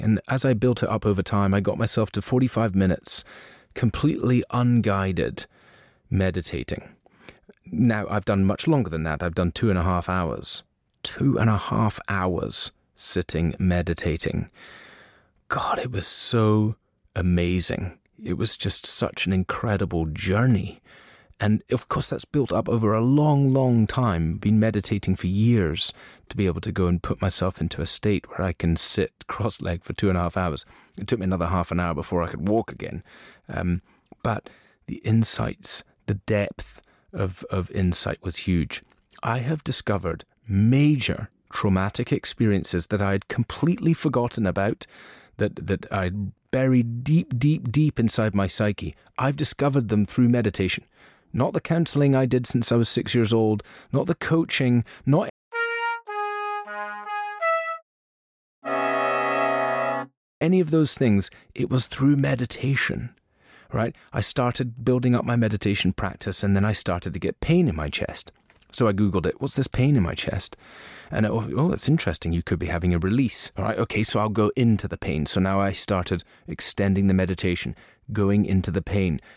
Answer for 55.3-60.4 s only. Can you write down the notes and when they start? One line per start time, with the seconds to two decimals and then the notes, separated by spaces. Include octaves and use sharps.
55.54 A#4
56.09 G#4
56.67 G#3
57.06 G#4
57.41 E5
58.65 C3 B3 C#4 C#5 D#5 E5